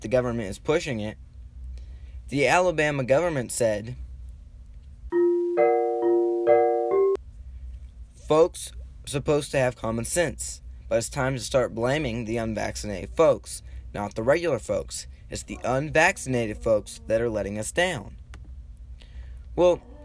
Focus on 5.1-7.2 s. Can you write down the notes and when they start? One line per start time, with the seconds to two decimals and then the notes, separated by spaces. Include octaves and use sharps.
5.12 F4
5.57 A#4 D5 F#5
6.02 F4
6.47 A#4 D5 F#5
6.91 G4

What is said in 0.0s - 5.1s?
the government is pushing it, the Alabama government said